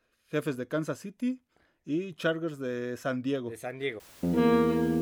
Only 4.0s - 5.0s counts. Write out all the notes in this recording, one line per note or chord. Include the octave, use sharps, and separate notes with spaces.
F2
E2 A#3